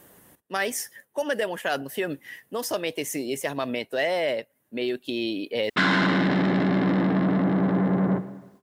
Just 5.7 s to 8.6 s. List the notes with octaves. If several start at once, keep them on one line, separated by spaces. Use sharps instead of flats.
C2 F#2